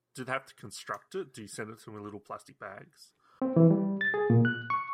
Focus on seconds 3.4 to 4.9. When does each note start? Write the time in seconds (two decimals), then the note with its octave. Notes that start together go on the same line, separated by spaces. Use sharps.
3.42 C4
3.56 E3
3.71 G3
4.01 A6
4.14 G#4
4.30 A#2
4.45 F#6
4.70 C#6